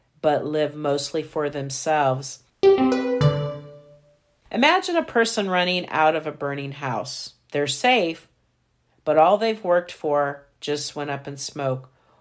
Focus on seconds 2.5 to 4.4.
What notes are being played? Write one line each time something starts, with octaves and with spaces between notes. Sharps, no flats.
G4
C4
B4
D3 D5